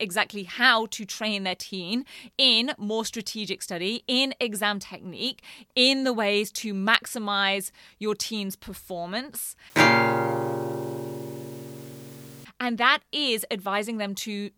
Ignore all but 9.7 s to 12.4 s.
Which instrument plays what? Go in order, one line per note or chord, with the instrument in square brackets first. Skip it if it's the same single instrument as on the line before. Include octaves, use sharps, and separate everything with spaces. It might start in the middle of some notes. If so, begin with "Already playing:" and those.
[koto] A#2 C#3 G4 F5